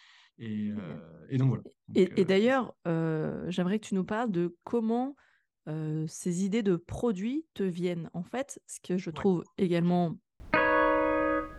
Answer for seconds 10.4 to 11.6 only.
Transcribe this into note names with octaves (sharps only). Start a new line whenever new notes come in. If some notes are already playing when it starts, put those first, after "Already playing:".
D#4 B4 C#5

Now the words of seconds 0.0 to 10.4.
et, euh, et donc voilà. Donc, Et, et euh, d'ailleurs, euh, j'aimerais que tu nous parles de comment euh, ces idées de produits te viennent. En fait, ce que je ouais. trouve également